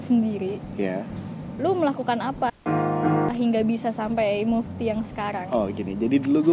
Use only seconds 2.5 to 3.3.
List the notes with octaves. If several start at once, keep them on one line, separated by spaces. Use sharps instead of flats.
G#2 D#3 A#3 F4
G#2 D#3 A#3 F4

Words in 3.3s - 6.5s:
hingga bisa sampai mufti yang sekarang? Oh gini. Jadi dulu